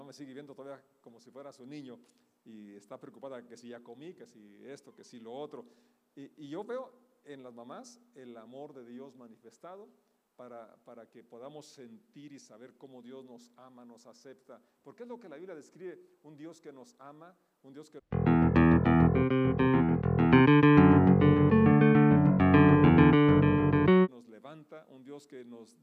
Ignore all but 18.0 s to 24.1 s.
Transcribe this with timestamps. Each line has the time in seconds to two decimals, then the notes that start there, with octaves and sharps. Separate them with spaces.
18.12 E1
18.27 E2
18.42 E1
18.56 E2
18.71 E1
18.86 E2
19.00 E1
19.15 C3
19.30 C3
19.45 E1
19.59 C3
19.74 E2
19.89 E1
20.03 E1
20.19 E2
20.33 C3
20.47 D3
20.63 D3
20.77 F#2
20.92 F#1
21.07 F#1
21.21 D3
21.36 F#1
21.51 A3
21.66 D3
21.81 A3
21.95 D3
22.11 F#2
22.25 F#1
22.40 F#2
22.54 D3
22.69 F#1
22.84 E2
22.98 D3
23.13 D3
23.29 F#1
23.42 D3
23.58 F#1
23.73 D3
23.88 F#3